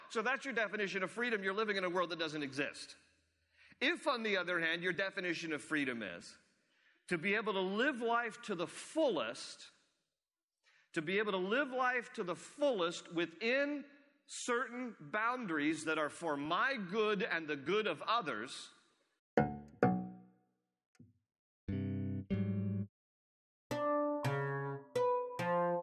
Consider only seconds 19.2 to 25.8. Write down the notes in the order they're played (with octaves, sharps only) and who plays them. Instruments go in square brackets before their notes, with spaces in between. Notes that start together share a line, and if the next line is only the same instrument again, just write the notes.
[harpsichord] D2
B1
[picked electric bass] G2 C3
G#2 F#3 G3
[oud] D4
C#3
B4
F3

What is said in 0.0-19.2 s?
So that's your definition of freedom. You're living in a world that doesn't exist. If, on the other hand, your definition of freedom is to be able to live life to the fullest, to be able to live life to the fullest within certain boundaries that are for my good and the good of others,